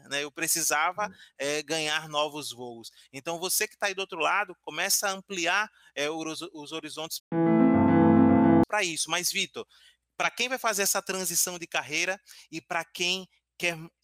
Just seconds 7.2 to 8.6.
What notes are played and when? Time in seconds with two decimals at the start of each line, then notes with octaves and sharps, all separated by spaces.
7.32 E3
7.46 A3
7.59 C4
7.74 G2
7.88 E3
8.01 A3
8.16 C4
8.29 G2
8.44 E3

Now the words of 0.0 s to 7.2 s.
né? Eu precisava uhum. é, ganhar novos voos. Então você que está aí do outro lado, começa a ampliar é, os, os horizontes